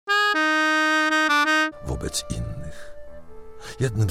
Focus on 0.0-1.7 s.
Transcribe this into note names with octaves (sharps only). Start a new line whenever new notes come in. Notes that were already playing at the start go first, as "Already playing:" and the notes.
G#4
D#4
D#4
D4
D#4